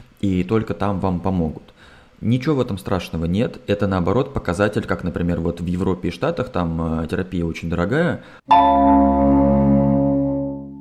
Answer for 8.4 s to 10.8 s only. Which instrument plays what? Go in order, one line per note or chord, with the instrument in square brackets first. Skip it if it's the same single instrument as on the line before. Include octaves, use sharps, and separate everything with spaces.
[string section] C#2 [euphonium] C#4 [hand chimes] F5 B5 [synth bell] A5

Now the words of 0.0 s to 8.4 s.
и только там вам помогут. Ничего в этом страшного нет. Это наоборот показатель, как, например, вот в Европе и Штатах там э, терапия очень дорогая,